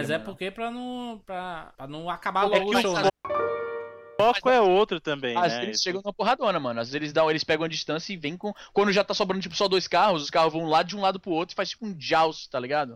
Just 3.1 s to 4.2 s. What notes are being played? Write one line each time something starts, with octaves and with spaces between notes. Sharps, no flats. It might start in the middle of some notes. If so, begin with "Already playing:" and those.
A#4 D5 C#6 D6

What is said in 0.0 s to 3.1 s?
Mas é mano. porque pra não, pra, pra não acabar É logo que o o show, mas- né?